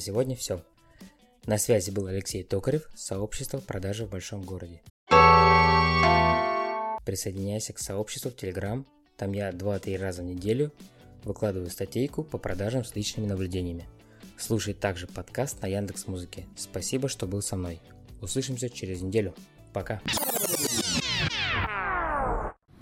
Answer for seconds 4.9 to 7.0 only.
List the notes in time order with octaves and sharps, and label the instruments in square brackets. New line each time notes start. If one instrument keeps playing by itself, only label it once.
[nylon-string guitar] E2 [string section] G4 C#6 [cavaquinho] A4 C#5
[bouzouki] A3 [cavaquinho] F4